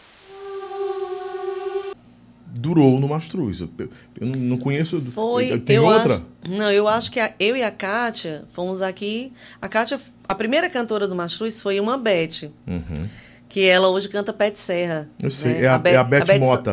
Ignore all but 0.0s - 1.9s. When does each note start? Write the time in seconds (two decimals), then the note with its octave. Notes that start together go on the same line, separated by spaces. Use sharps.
0.19 G4
0.54 F#4
1.23 G4
1.58 G4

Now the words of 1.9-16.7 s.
durou no Mastruz. Eu, eu não- conheço. Foi. Tem outra? Acho, não, eu acho que a- eu e a Kátia fomos aqui. A Kátia, a primeira cantora do Mastruz foi uma Beth, Uhum. que ela hoje canta Pet Serra. Eu sei, né? é a- Be- é a Beth Mota.